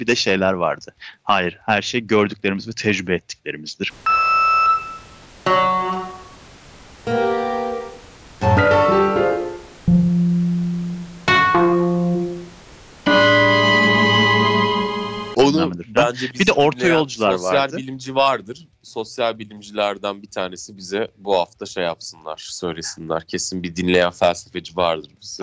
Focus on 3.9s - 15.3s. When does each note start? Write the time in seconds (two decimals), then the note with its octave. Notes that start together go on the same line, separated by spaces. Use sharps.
4.06 E6
5.46 F#3
7.07 A#3 B3 G4 A#4
8.41 F#2 A2 A5
8.57 D4 B4 D#6 F6 B6
8.71 F#4 A4
8.88 G3 G4
9.16 F4 G#4 C5
9.88 F3
11.28 F#4
11.55 F3
13.07 A2 G3 A3 D4 G#4 B5 C6